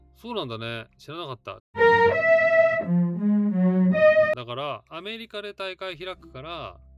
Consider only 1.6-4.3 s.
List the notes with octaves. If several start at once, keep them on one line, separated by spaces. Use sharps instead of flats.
A#4
E5
F3
G#3
F#3
D#5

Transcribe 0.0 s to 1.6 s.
そうなんだね。知らなかった。